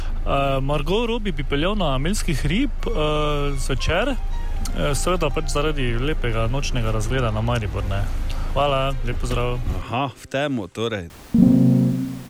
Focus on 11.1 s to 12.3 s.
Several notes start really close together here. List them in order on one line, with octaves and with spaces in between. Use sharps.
A#3 F#3 C4 C3